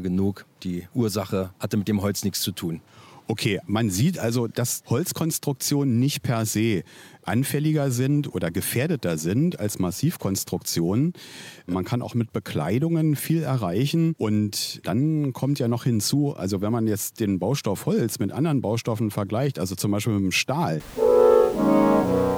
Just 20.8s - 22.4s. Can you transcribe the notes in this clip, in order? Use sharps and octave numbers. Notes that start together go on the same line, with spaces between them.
B3 F#4 G#4 A4 B4 C#5
D#3 F#3 G#3 A#3 C#4 D#4
F#2 B2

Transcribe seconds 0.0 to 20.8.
genug. Die Ursache hatte mit dem Holz nichts zu tun. Okay, man sieht also, dass Holzkonstruktionen nicht per se anfälliger sind oder gefährdeter sind als Massivkonstruktionen. Man kann auch mit Bekleidungen viel erreichen und dann kommt ja noch hinzu, also wenn man jetzt den Baustoff Holz mit anderen Baustoffen vergleicht, also zum Beispiel mit dem Stahl,